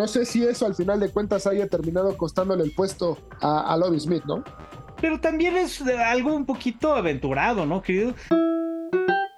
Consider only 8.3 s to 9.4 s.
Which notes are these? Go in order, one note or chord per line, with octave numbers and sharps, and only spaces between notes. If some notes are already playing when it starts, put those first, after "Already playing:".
E4
F#4
G4